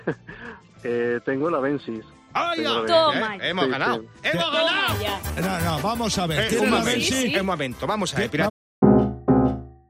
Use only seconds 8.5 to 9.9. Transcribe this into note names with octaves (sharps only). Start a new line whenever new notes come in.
C#2 B2 G#3 C4
C#2 B2 G#3 C4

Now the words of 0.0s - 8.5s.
Eh, tengo la Vensis. ¡Ay, ya! Toma. Eh, Hemos Sí, ganado. sí. ¡Hemos ganado! No, no, vamos a ver. Eh, ¿Tiene un, momento? Sí, sí. un momento, vamos a ver, pirata.